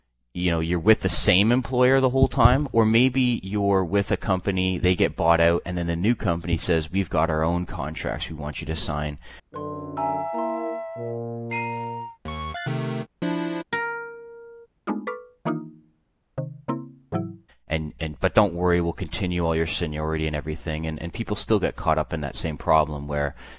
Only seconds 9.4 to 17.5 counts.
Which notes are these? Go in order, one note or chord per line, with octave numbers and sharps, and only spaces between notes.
F#2 D3 B4 C6
E5 G#5 A#5 E6
A#3 E4 A#5 C6
A#2
A#5 C7 D#7
D#2 C#6
F5 F#6 A6
C3 D#3 A3
F3 D4 E4
A#4
G#3 A3 B3 D4 D#4 F4
A4 B4 C#6 D6 F6
D#3 E3 A#3 D4 D#4 F4
C3 D#3
C#3 A#3 C4 E4
G#2 C3 E3 F#3 E4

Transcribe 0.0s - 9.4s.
you know you're with the same employer the whole time or maybe you're with a company they get bought out and then the new company says we've got our own contracts we want you to sign